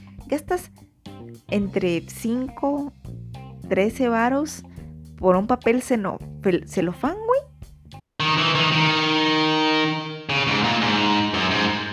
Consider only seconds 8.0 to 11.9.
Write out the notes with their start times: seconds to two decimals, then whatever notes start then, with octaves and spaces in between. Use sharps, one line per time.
8.20 D#3
8.38 E3
8.55 D#3
8.72 D#3
10.29 C#3
10.47 G#2
10.64 A#2
10.81 G#2
11.34 F#2
11.51 G#2